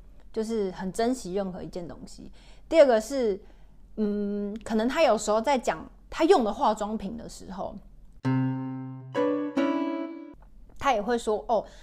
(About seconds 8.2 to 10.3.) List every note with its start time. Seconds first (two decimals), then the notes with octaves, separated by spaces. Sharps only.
8.25 C3
9.15 D4 B4 C#5 B5
9.57 C#4 D4 E4 C#5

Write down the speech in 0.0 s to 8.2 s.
就是很珍惜任何一件东西。第二个是，嗯，可能他有时候在讲他用的化妆品的时候，